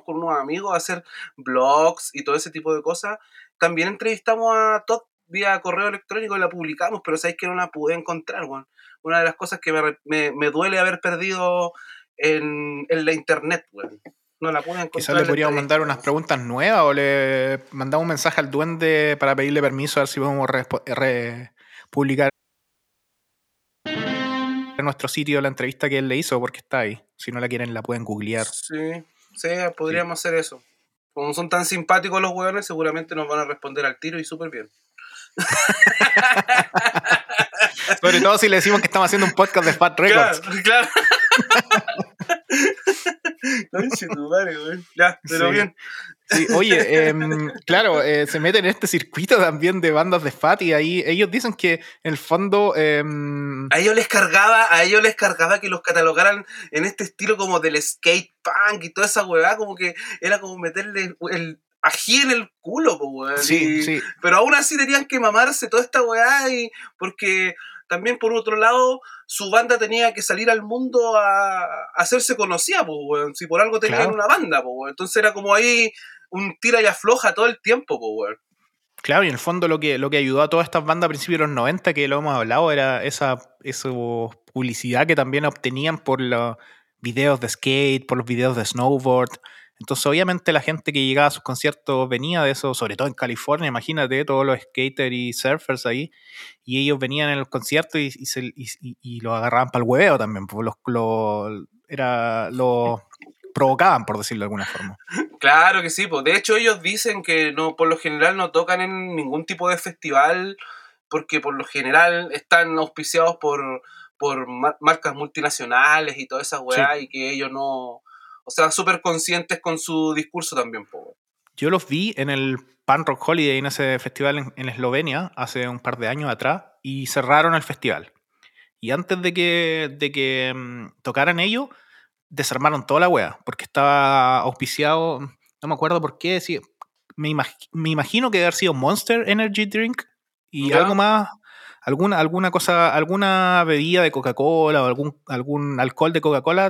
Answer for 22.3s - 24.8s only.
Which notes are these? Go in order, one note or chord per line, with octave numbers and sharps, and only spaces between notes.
D#4
A3
C4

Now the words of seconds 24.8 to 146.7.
en nuestro sitio la entrevista que él le hizo, porque está ahí. Si no la quieren, la pueden googlear. Sí, sí, podríamos hacer eso. como son tan simpáticos los hueones, seguramente nos van a responder al tiro y súper bien. Sobre todo si le decimos que estamos haciendo un podcast de Fat Records. Claro, claro. Ya, pero Sí. bien. Sí, oye, em, claro, eh, se meten en este circuito también de bandas de Fat y ahí ellos dicen que en el fondo... em, A ellos les cargaba, a ellos les cargaba que los catalogaran en este estilo como del skate punk y toda esa huevada, como que era como meterle el ají en el culo, weón. sí, Y- sí, Pero aún así tenían que mamarse toda esta weá y porque también por otro lado su banda tenía que salir al mundo a, a hacerse conocida, pues, weón. Si por algo tenían Claro. una banda, pues, weón. Entonces era como ahí un tira y afloja todo el tiempo, pues, weón. Claro, y en el fondo lo que, lo que ayudó a todas estas bandas a principios de los 90, que lo hemos hablado, era esa, esa publicidad que también obtenían por los videos de skate, por los videos de snowboard. Entonces, obviamente, la gente que llegaba a sus conciertos venía de eso, sobre todo en California, imagínate, todos los skaters y surfers ahí, y ellos venían en los conciertos y, y, se- y- y- los agarraban para el hueveo también, pues los, los- era, los provocaban, por decirlo de alguna forma. Claro que sí, pues de hecho ellos dicen que no, por lo general no tocan en ningún tipo de festival porque por lo general están auspiciados por, por mar- marcas multinacionales y toda esa weá y que ellos no, o sea, súper conscientes con su discurso también, pues. Yo los vi en el Pan Rock Holiday, en ese festival en, en Eslovenia, hace un par de años atrás, y cerraron el festival. Y antes de que, de que mm, tocaran ellos, desarmaron toda la wea, porque estaba auspiciado, no me acuerdo por qué, sí, me, imag- me imagino que debe haber sido Monster Energy Drink y Ya. algo más, alguna, alguna cosa, alguna bebida de Coca-Cola o algún, algún alcohol de Coca-Cola